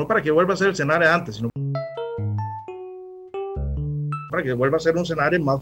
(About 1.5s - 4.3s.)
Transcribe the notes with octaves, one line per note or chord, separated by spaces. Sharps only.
C#3
E5
A#4
G#2
A5
F#4
G4
C#2
D3
E6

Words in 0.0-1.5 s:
no para que vuelva a ser el escenario antes, sino